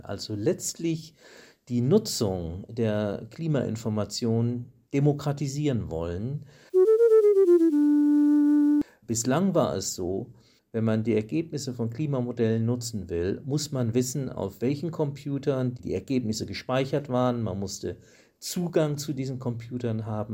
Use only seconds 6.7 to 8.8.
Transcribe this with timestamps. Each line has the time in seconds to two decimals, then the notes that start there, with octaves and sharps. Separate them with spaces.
6.74 F#4
6.86 A4
6.98 A#4
7.09 A4
7.22 G#4
7.34 G4
7.46 F4
7.59 E4
7.71 D4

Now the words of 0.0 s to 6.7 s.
Also letztlich die Nutzung der Klimainformation demokratisieren wollen.